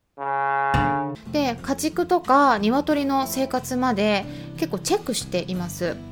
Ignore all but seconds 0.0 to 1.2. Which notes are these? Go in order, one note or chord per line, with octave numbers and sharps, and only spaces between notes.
C#3
D3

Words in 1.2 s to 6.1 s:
で家畜とか鶏の生活まで結構チェックしています。